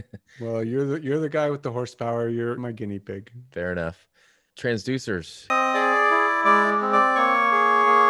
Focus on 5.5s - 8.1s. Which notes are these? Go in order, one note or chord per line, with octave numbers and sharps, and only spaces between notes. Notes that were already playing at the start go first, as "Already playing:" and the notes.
Already playing: C4 D#5 D#6
G#4 D5 D6
E4
G#3 D5 D6
C4
D5 D6
A#3 C#5 C#6
G#4
A#3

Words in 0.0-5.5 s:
well, you're the you're the guy with the horsepower. You're my guinea pig. Fair enough. Transducers.